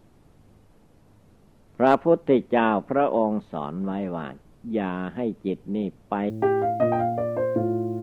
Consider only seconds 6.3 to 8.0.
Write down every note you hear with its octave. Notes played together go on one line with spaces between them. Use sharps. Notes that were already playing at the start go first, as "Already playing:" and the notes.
Already playing: A2
G4
F5
A#2 D#5
G5
F5
D5
C5
A2 F4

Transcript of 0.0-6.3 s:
พระพุทธเจ้าพระองค์สอนไว้ว่าอย่าให้จิตนี่ไป